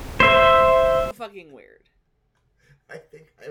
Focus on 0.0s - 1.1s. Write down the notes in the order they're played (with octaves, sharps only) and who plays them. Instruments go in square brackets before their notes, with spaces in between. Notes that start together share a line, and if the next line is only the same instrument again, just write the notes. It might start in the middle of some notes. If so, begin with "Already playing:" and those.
[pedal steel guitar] C5 E5